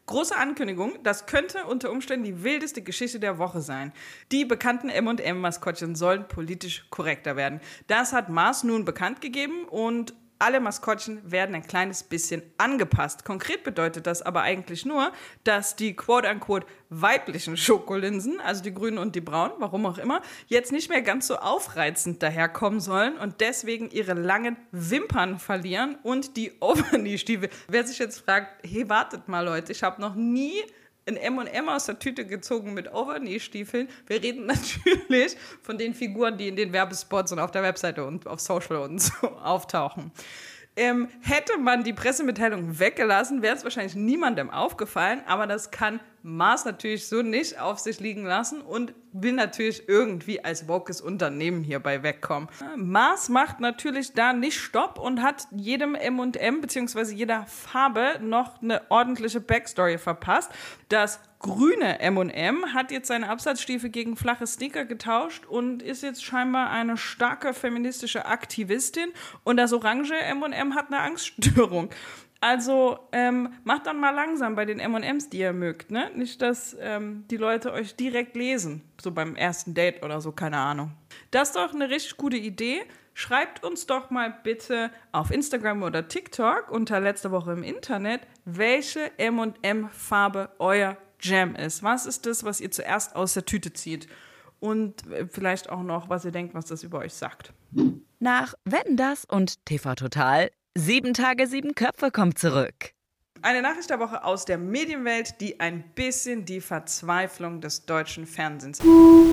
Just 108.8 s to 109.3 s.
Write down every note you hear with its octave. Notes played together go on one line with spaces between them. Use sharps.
E4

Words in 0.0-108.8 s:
Große Ankündigung, das könnte unter Umständen die wildeste Geschichte der Woche sein. Die bekannten M&M-Maskottchen sollen politisch korrekter werden. Das hat Mars nun bekannt gegeben und alle Maskottchen werden ein kleines bisschen angepasst. Konkret bedeutet das aber eigentlich nur, dass die quote-unquote weiblichen Schokolinsen, also die grünen und die braunen, warum auch immer, jetzt nicht mehr ganz so aufreizend daherkommen sollen und deswegen ihre langen Wimpern verlieren und die Overknee-Stiefel. Wer sich jetzt fragt, hey, wartet mal Leute, ich habe noch nie ein M&M aus der Tüte gezogen mit Overknee-Stiefeln. Wir reden natürlich von den Figuren, die in den Werbespots und auf der Webseite und auf Social und so auftauchen. Ähm, hätte man die Pressemitteilung weggelassen, wäre es wahrscheinlich niemandem aufgefallen, aber das kann Mars natürlich so nicht auf sich liegen lassen und will natürlich irgendwie als wokes Unternehmen hierbei wegkommen. Mars macht natürlich da nicht Stopp und hat jedem M&M beziehungsweise jeder Farbe noch eine ordentliche Backstory verpasst. Das grüne M&M hat jetzt seine Absatzstiefel gegen flache Sneaker getauscht und ist jetzt scheinbar eine starke feministische Aktivistin und das orange M&M hat eine Angststörung. Also ähm, macht dann mal langsam bei den M&Ms, die ihr mögt, ne? Nicht, dass ähm, die Leute euch direkt lesen, so beim ersten Date oder so, keine Ahnung. Das ist doch eine richtig gute Idee. Schreibt uns doch mal bitte auf Instagram oder TikTok unter letzter Woche im Internet, welche M&M-Farbe euer Jam ist. Was ist das, was ihr zuerst aus der Tüte zieht? Und äh, vielleicht auch noch, was ihr denkt, was das über euch sagt. Nach Wetten das und TV Total Sieben Tage, sieben Köpfe kommt zurück. Eine Nachricht der Woche aus der Medienwelt, die ein bisschen die Verzweiflung des deutschen Fernsehens